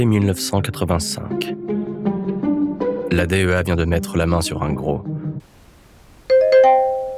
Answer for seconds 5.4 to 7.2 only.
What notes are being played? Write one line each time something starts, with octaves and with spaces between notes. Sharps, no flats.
C5
D#5
C5
G5